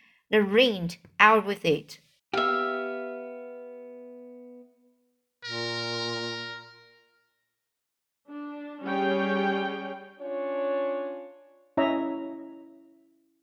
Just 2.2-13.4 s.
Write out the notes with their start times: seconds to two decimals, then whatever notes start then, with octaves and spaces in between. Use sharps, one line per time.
2.33 B3 G4 E5 F5
5.45 A#2 A#4
8.30 D4
8.84 G3 C#4 G#4 C#5 G5
10.20 C#4 D4 F4 C#5
11.77 C#4 E4 C#5 D#5 E5 A#5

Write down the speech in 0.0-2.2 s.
the ring out with it.